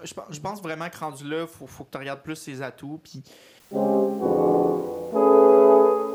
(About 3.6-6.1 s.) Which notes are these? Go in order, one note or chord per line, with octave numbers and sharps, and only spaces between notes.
C#3 G#3 C4 G4
A1 F2 D3 F#4 G#4 B4
A3 C#4 G#4 A4 B4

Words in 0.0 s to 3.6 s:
je pense- je pense vraiment que rendu là, faut, faut que tu regardes plus ses atouts. Puis